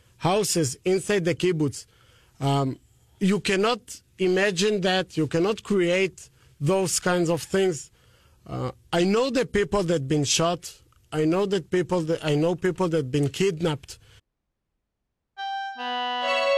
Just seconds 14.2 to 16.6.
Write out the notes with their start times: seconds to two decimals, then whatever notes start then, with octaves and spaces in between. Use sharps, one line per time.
15.38 G5
15.78 B3
16.22 C#5 E5 C#6